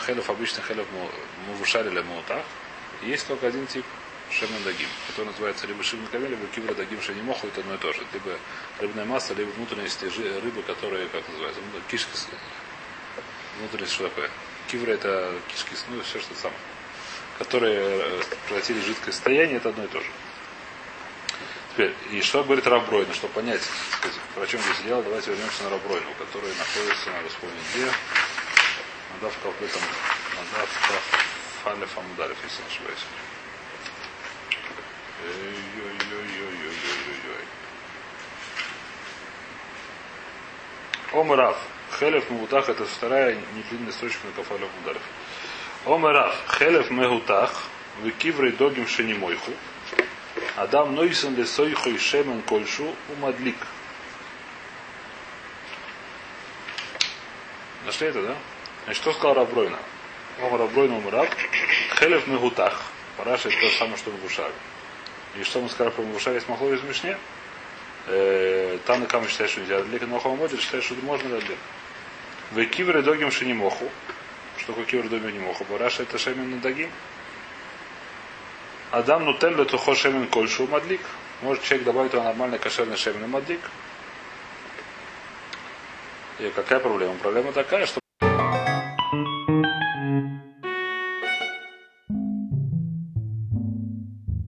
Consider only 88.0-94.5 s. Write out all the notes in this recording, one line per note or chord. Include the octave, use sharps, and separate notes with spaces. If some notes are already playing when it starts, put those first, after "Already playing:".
F#2 B2 E3 F#3 G3 A4 A#4 D6
E5 C6 C#6
C5 F#5
C#3 E4 F#5 G#6 B6
B5
D3
C#6
D#3
G5
G#5
C#3
F#4
F#5
G#3 C4
A2 C#3
E3
A2
G#2 A3 B3
D#2 G#2